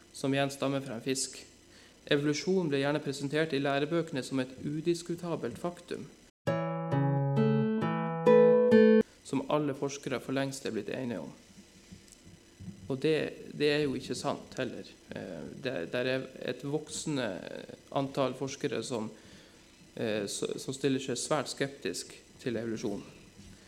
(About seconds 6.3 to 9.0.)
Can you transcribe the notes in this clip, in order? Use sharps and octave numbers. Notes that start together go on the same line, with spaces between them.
E3 C#5
C#3
A3
E3
A3 B4
A3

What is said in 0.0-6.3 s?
som igjen stammer fra en fisk. Evolusjon ble gjerne presentert i lærebøkene som et udiskutabelt faktum